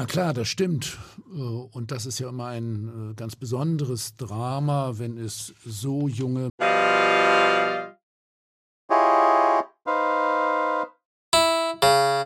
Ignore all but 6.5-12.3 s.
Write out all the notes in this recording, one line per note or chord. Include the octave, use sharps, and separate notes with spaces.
B2 F3 G3 F4 D#5 F5
E4 F4 G4 G#4 C#5 D#5
D#4 B4 C5 F5
E4
C#3